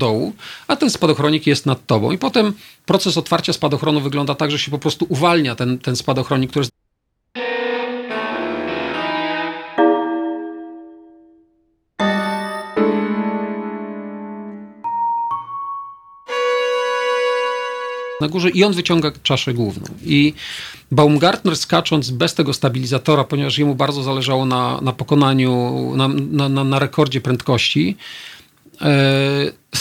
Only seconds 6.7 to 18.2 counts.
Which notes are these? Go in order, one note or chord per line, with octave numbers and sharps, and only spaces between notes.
B3 A#4
D#2 A3
E2 E4 F4
C#3 F#3
E3 D#4
E4 G#4 D5 F5 A#5 D6
G3 F#4 D#5 A5
G#3 A3 D4 E4 A4
A#5
C#6
B4 C#5